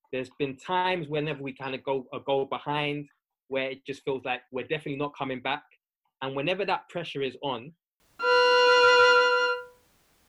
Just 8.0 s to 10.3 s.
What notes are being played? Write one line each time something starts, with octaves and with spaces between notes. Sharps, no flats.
B4 F6